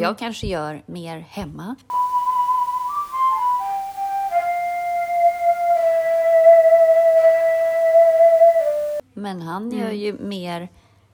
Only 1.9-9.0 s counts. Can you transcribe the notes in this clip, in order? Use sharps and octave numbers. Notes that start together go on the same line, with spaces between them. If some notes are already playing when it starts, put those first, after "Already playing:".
Already playing: B5
D6
C6
A5
B5
G5
G5
F5
E5
E5
D5